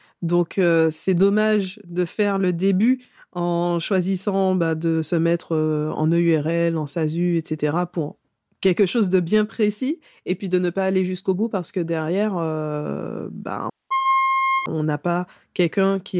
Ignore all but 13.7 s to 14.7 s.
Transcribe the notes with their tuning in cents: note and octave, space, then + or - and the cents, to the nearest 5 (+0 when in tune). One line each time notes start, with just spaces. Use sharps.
C6 +35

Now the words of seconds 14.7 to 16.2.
on n'a pas quelqu'un qui